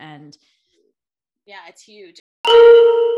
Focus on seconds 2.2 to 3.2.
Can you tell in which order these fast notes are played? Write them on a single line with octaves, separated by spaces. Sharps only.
A#5 A4 A#4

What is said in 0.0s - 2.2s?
And yeah, it's huge.